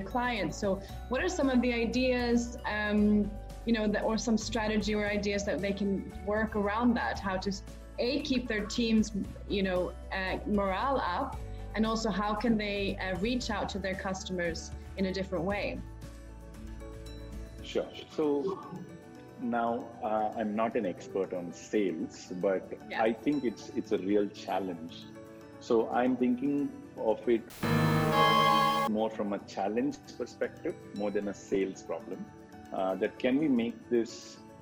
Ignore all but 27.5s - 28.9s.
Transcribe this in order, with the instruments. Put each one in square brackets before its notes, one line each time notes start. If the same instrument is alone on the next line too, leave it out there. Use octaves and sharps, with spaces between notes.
[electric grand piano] G#1 E3 A#3 [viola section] D#3 A3 D#4
[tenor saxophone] C#5 [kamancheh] G#5 C6 [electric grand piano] C#6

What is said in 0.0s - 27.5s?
clients. So what are some of the ideas, um, you know, that, or some strategy or ideas that they can work around that? How to a keep their teams, you know, uh, morale up, and also how can they uh, reach out to their customers in a different way sure so now uh, i'm not an expert on sales but yeah. i think it's it's a real challenge so i'm thinking of it